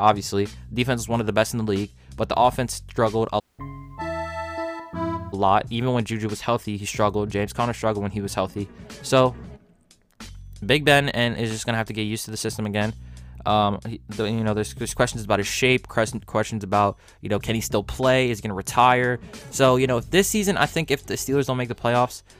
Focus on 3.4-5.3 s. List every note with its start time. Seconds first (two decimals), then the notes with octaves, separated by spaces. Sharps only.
3.59 G1 C#3 C6
3.99 E2 E4 E5 A5
4.58 E4 B5
4.93 F2 G#2 E4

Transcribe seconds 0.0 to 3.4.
Obviously, defense is one of the best in the league, but the offense struggled a